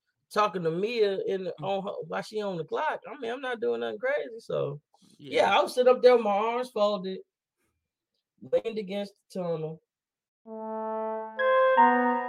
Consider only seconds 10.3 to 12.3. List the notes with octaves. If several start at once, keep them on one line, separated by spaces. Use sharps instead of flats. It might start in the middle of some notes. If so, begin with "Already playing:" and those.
A3
C5 G#6
B3 A#5